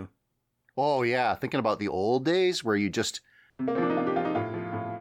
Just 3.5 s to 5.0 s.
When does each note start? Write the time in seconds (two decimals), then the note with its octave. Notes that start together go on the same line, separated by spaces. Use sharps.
3.59 C3
3.68 A#3
3.75 C4
3.78 F3 D4
3.90 D#4
3.97 C3 F4
4.07 G4
4.16 F3 F4
4.25 D#4
4.35 A2 F4
4.54 F3
4.73 A2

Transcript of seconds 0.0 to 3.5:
Yeah. Oh yeah, thinking about the old days where you just,